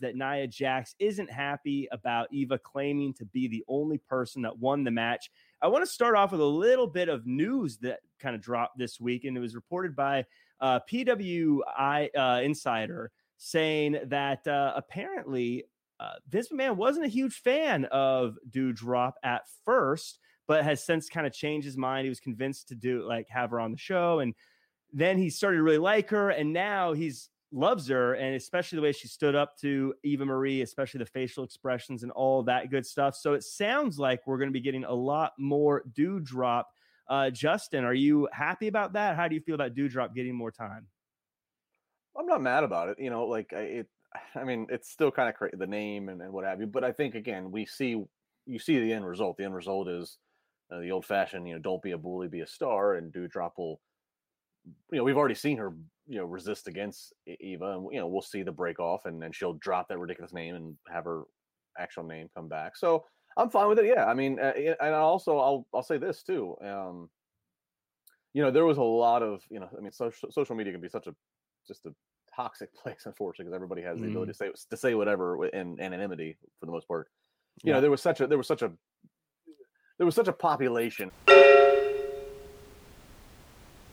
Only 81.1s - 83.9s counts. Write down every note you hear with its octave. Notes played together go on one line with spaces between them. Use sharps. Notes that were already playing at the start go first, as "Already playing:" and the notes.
G4 G#4 C#5 F5